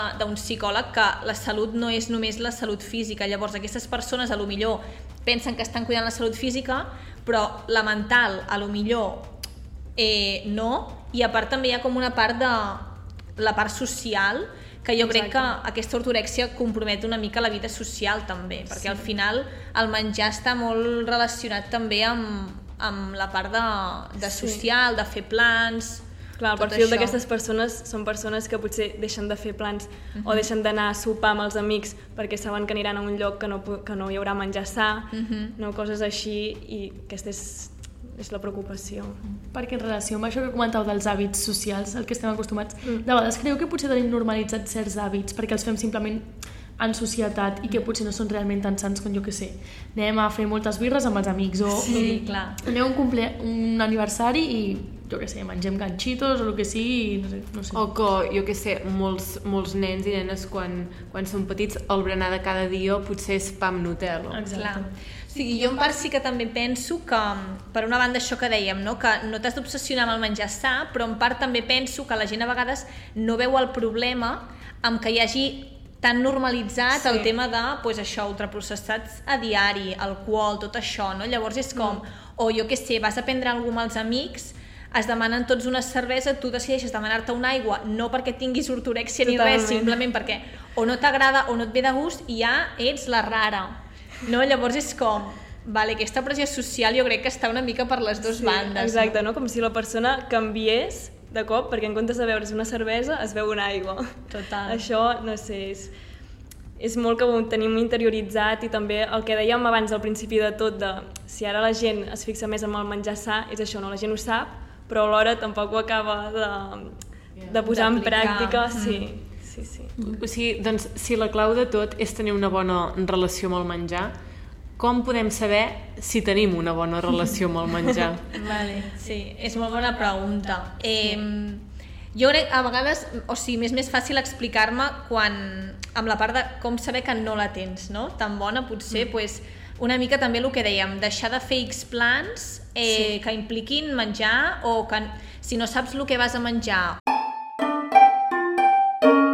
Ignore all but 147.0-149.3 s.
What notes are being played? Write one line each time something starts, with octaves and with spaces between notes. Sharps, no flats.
G#5 A5
D4 E5
E5 G5
F4
G5
C#4 A#4 D#5